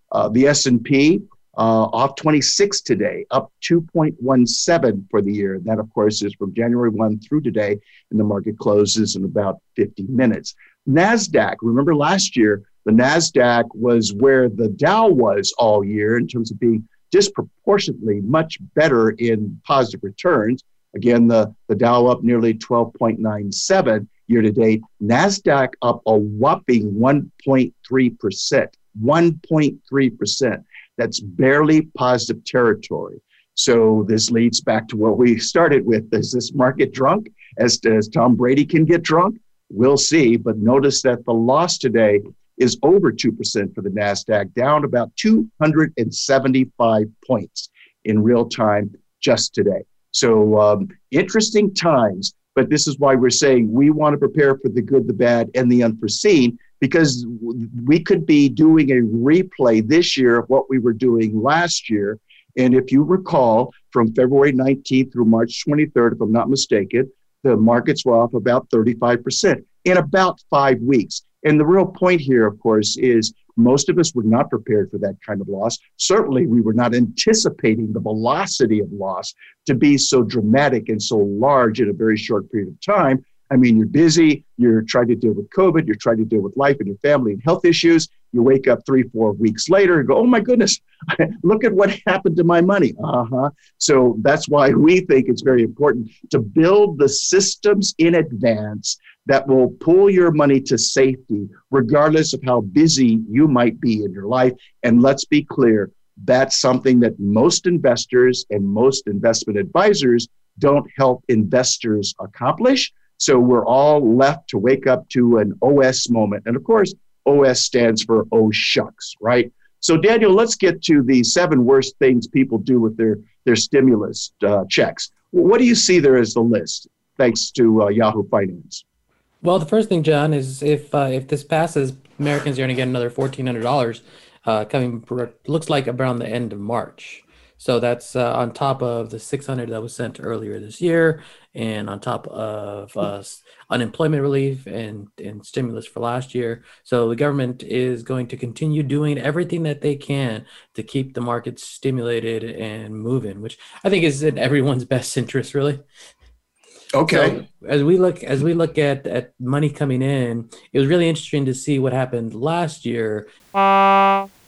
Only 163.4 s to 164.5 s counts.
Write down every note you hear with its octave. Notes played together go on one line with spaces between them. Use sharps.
G3